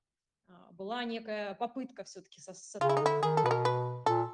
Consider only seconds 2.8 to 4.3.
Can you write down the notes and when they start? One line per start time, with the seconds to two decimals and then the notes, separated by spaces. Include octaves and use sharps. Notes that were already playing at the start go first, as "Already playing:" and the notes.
2.81 C#3 F4
2.89 E4
2.97 D#4
3.02 D3 E4
3.23 D#3 G#4
3.37 A4
3.44 B2 B4
3.51 A#4
3.65 B4
4.06 A#2 A4